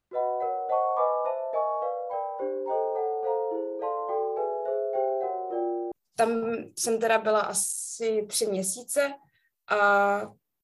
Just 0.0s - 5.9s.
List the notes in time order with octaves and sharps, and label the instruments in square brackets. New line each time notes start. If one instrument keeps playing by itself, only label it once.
[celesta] F#4 B4 D#5 F#5 B5
A#4 C#5 F#5
C5 D#5 F#5 A5 C#6
B4 D#5 G#5 B5 D6
C5 E5 A5
A#4 D#5 G#5 C#6
B4 D5 F5
A#4 D5 G5 B5
D4 G4 C5
A4 C5 D#5 G5 A#5
A4 C#5 F#5 A5
A4 C5 F5 A#5
E4 G#4 C5
A4 D5 F5 A5 C6
F#4 A4 D5 G5
G#4 B4 E5 G#5
G#4 C5 E5
G4 C5 E5 G5
F#4 A#4 C#5 F#5
F4 A#4 D5 G5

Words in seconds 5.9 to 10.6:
tam jsem teda byla asi tři měsíce a